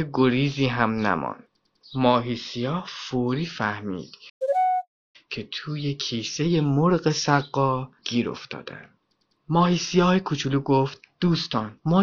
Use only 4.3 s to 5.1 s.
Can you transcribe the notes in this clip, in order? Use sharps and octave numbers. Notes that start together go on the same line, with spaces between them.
C5
C#5
F#5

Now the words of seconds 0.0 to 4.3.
گریزی هم نماند. ماهی سیاه فوری فهمید